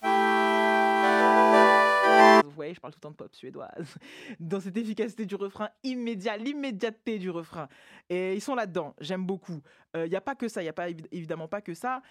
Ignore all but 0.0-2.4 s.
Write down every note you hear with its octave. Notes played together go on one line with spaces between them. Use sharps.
A3 E4 G4 E5 G5
D5 F#5
B4
B4
B4 D5
A3 E4 G4 G5 B5
A5 C6